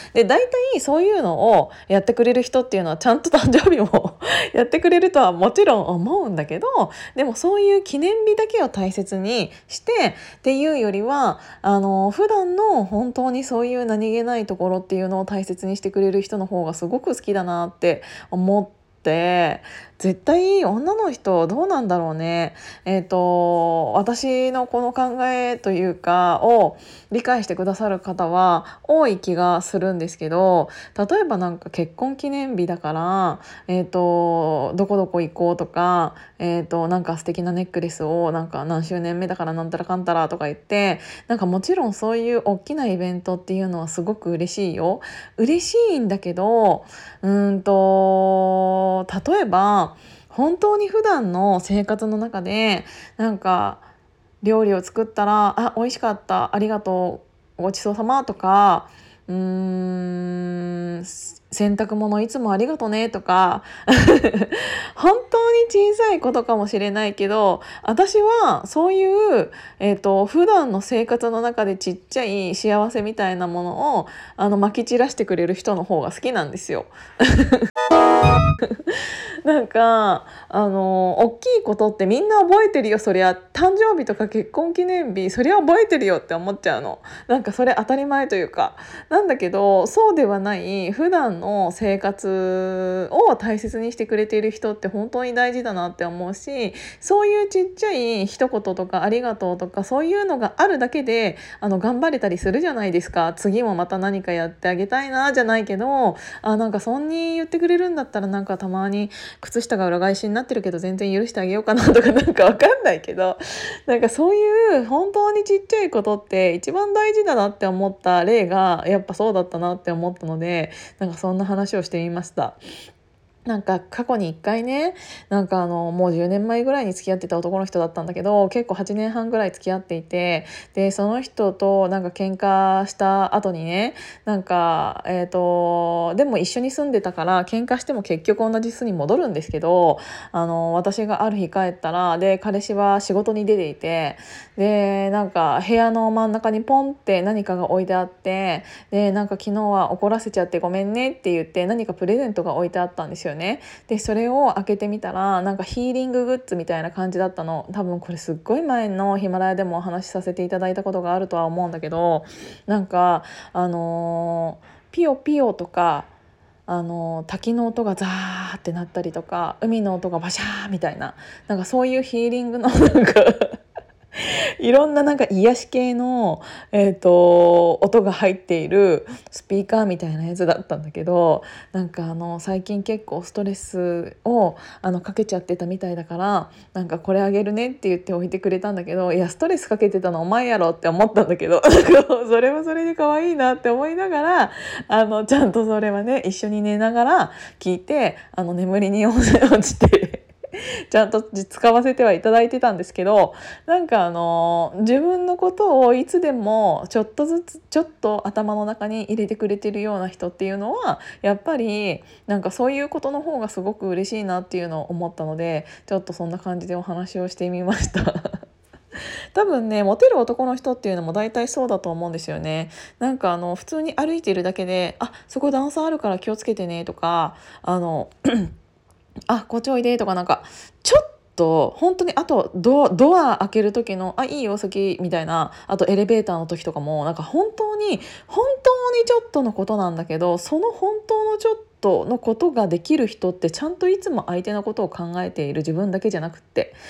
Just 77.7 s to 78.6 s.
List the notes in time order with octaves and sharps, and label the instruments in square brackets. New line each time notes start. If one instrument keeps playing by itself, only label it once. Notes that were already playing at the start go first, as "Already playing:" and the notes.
[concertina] B4 D#5 [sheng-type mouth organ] A5
[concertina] B3 F#4 A#4 [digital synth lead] E4 [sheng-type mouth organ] G#4 D#5
[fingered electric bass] G1 D#2 C#3 [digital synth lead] D#6
[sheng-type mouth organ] E5